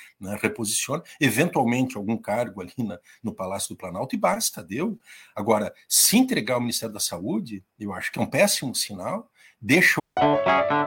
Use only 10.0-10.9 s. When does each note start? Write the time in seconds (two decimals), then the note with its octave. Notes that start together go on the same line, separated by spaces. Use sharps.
10.17 F#5
10.21 D3 E5
10.33 C#5
10.46 F#3 C#4 G#4 E5
10.58 D5
10.70 D3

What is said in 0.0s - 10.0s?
né, reposiciona, eventualmente algum cargo ali na, no Palácio do Planalto e basta, deu. Agora, se entregar o Ministério da Saúde, eu acho que é um péssimo sinal, deixa